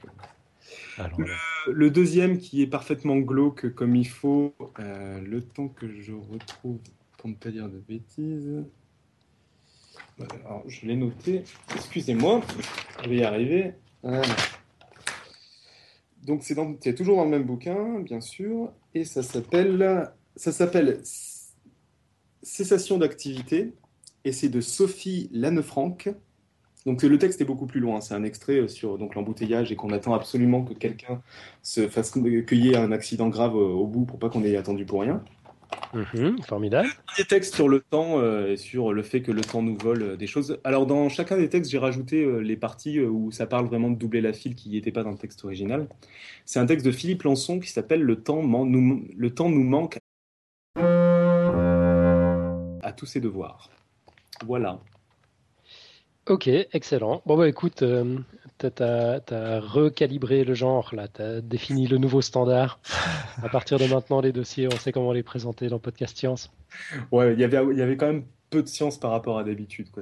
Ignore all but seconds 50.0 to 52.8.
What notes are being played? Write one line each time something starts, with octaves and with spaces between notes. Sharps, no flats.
F3
F2